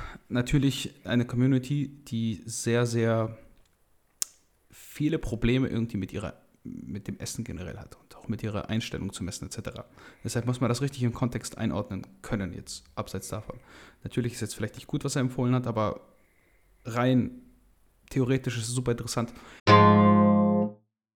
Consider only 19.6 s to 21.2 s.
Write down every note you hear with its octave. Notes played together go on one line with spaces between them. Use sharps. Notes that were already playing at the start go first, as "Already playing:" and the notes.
G#2 F3 G#3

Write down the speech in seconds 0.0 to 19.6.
natürlich eine Community, die sehr, sehr viele Probleme irgendwie mit ihrer mit dem Essen generell hat und auch mit ihrer Einstellung zum Essen etc. Deshalb muss man das richtig im Kontext einordnen können jetzt, abseits davon. Natürlich ist jetzt vielleicht nicht gut, was er empfohlen hat, aber rein theoretisch ist es super interessant.